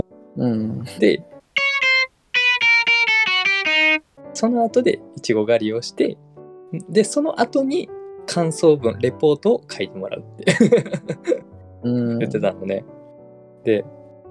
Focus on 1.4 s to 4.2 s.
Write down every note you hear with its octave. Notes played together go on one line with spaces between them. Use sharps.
C#5
C5
B4
A#4
A#4
A4
F#4
G4
D#4